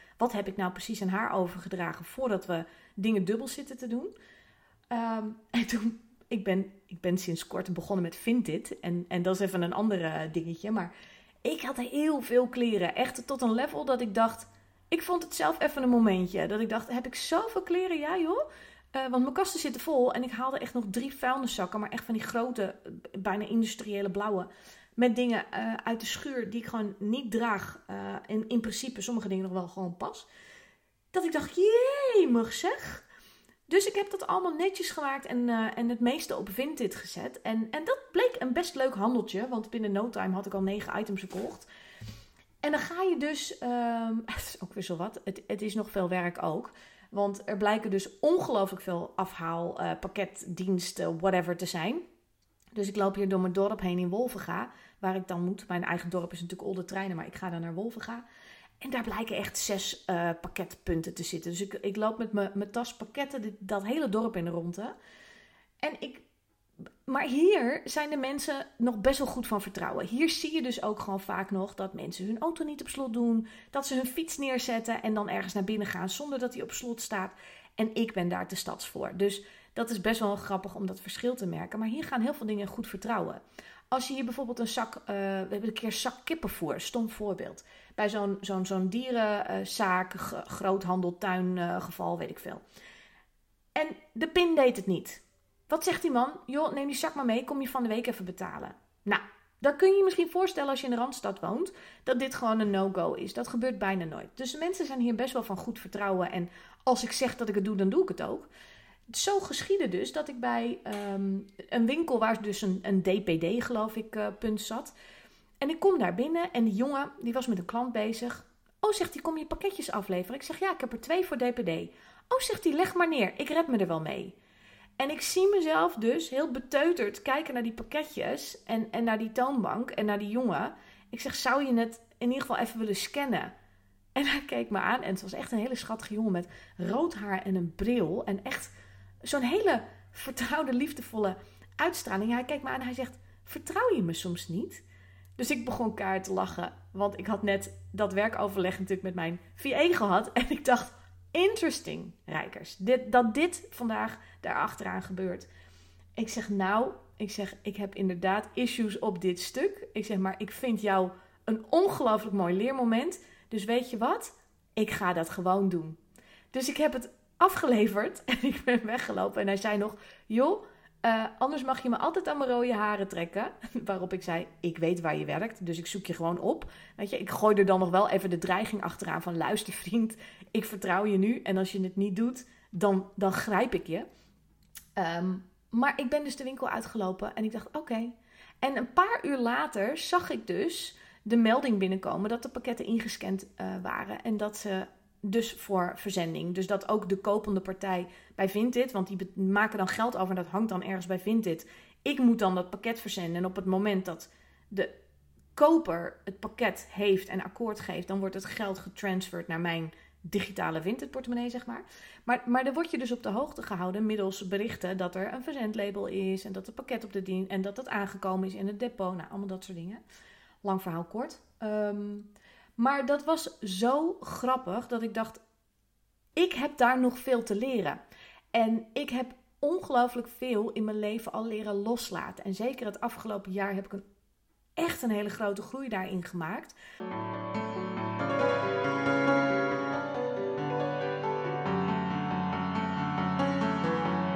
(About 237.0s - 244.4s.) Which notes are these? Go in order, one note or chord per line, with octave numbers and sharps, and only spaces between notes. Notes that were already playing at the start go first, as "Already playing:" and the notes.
Already playing: F#3 A3 D4 C#5
A2
D4
A3
F#3
A2
C#3 D5
C#5
C#4 B4
C#5
G3
C#3
C#3 C#5
C#4
G3
C#3
D4
B3
G3
D3
B4
D4 C#5
B3 G4
G3 A4
D3 F#4
F#2 G4
A3
D3
F#2
F#2
A3
D3
F#2
C#4
A3
E3
F#2